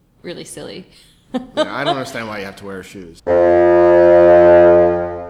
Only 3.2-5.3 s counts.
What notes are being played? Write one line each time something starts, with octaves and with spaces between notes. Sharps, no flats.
F2 F3